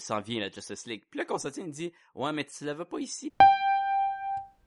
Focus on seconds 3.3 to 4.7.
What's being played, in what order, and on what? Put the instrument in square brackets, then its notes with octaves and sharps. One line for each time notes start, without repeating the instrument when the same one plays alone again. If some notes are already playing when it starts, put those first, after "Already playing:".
[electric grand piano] G5